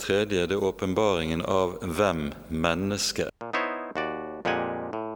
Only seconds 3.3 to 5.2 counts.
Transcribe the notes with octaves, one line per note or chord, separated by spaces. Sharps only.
A#2
B3 D#4 E4 C5 C#5
D#2 F#4 D5
F2 A#2 G#3 G4 F#5 G#5
A2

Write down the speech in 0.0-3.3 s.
tredje det er åpenbaringen av hvem mennesket